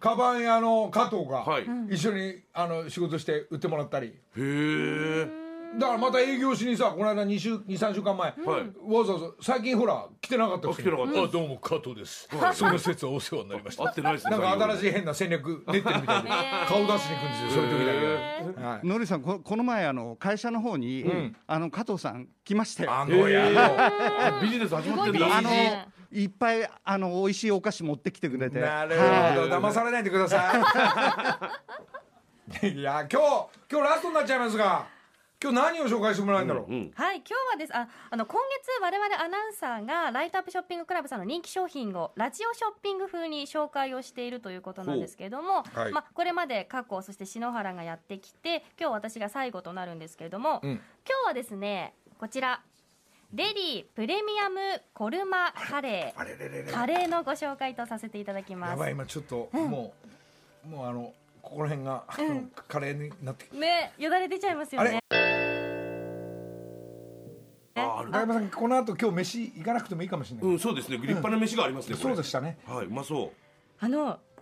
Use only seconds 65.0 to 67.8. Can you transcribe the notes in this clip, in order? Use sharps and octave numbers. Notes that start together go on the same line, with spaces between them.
A#1 E5 A5